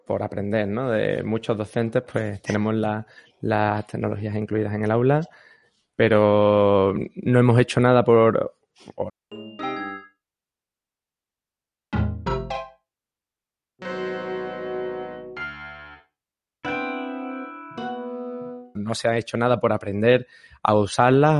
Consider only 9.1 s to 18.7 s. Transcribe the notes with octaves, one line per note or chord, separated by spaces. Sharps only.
A2 G#3 F7
C3 G#3 D#4 G5 D#6 E6 C7
G2 G#6
E2 A2 D#3 G#3 C#4
G#1 C3 F3 A3 A#5 E6
C5 E5 G5 G#5 C6
G#1 B2 F#3 F#4 C5
D2 F6 C7
B3 C4 D4 E4 F#5 G5
A#3 B3 F#4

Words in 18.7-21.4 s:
no se ha hecho nada por aprender a usarlas